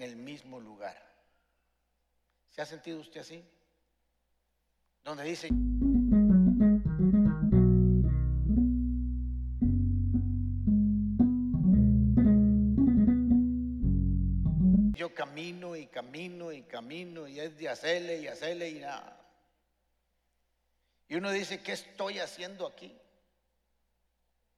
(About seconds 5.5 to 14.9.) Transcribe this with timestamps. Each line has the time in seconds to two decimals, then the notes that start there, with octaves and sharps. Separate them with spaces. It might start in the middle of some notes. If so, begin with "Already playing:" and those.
Already playing: G#1 G#2 B3
5.81 C#4
5.94 B3
6.11 G#3
6.29 F#3
6.46 B3
6.60 G#3
6.85 D#3
6.99 F#3
7.13 G#3
7.25 D#3
7.42 G#3
7.51 B1 B2 F#3
8.04 D#3
8.49 G#3
8.57 B3
9.62 F#1 F#2 C#3 B3
10.14 B3
10.67 G#3
11.19 B3
11.54 D#3
11.63 F#3
11.72 C#2 B2 G#3
12.17 B3
12.25 G#3
12.78 C#4
12.87 B3
12.97 G#3
13.07 B3
13.30 B3
13.82 G#1 F#2 C#3
14.45 D#3
14.60 F#3
14.73 G#3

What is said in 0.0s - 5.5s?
el mismo lugar. ¿Se ha sentido usted así? donde dice